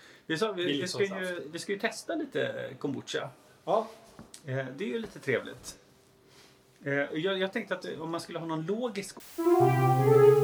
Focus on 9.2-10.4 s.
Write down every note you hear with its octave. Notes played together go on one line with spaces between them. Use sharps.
E4
F4
F#4
C3 G4
C3
C#3 G#4
A4
C#3 G#4